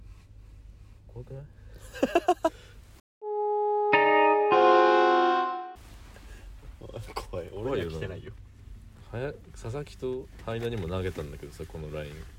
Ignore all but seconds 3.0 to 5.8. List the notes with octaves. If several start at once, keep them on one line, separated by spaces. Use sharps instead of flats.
G#4
D#4 D5 A#5
C4 F4 F#4 C5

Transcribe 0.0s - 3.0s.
怖くない？